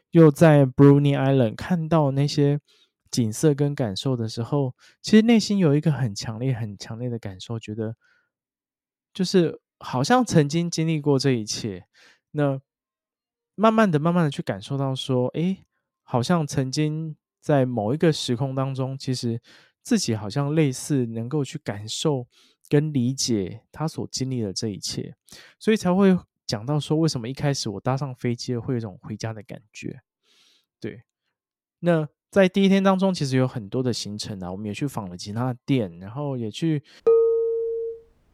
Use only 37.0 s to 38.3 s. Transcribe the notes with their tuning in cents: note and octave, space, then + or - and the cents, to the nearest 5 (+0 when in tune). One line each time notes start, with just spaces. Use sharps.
A#4 -35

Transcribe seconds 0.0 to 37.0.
又在 Bruny Island 看到那些 景色跟感受的时候，其实内心有一个很强烈、很强烈的感受，觉得就是。好像曾经经历过这一切，那慢慢的、慢慢的去感受到说，诶，好像曾经在某一个时空当中，其实自己好像类似能够去感受跟理解他所经历的这一切，所以才会讲到说，为什么一开始我搭上飞机会有一种回家的感觉，对，那。在第一天当中，其实有很多的行程啊，我们也去访了其他的店，然后也去